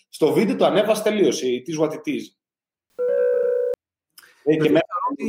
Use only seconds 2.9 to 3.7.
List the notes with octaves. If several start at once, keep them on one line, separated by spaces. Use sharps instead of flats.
B4
C#5
B4
A#4
B4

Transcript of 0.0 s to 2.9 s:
Στο βίντεο το ανέβασε τελείωσε. Τι what it is.